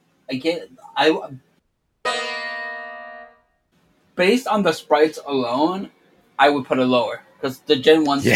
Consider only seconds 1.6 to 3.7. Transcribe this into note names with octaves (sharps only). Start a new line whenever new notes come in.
A#3 B3 D#5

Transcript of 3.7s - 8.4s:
based on the sprites alone, I would put it lower because the Gen One Yeah.